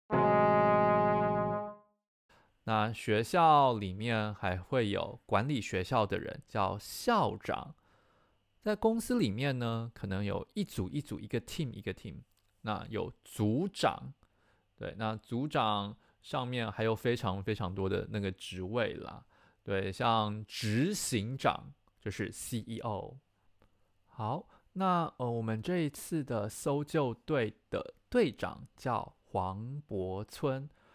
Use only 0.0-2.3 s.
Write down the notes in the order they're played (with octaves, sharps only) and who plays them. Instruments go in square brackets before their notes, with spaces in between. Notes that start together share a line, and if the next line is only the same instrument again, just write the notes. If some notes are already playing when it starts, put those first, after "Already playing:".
[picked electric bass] A1 C3 F#3 [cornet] G#3